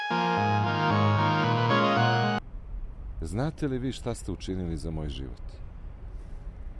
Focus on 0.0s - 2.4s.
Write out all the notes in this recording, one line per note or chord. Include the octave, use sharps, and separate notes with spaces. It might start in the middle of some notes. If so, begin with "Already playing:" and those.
Already playing: G#5
F3 A#3
G#2
D#3 A#3 F4
G#2 C#5
D#3 A#3 F4
A#2 B4
B4
G#3 C#4 F4 C#5
D#5
A#2 F#5
G#3